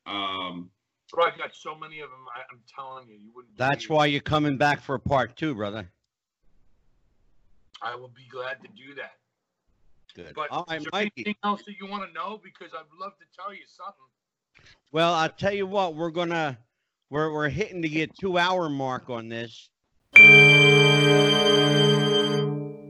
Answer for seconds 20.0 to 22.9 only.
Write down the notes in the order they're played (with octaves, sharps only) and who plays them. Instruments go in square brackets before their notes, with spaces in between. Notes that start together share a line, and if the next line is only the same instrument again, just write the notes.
[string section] D3 G#3 G6 [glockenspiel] D7